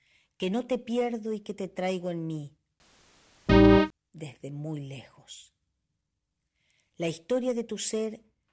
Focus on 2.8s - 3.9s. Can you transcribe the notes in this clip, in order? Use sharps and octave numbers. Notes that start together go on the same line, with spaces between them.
A1 G3 D#4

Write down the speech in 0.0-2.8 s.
que no te pierdo y que te traigo en mí,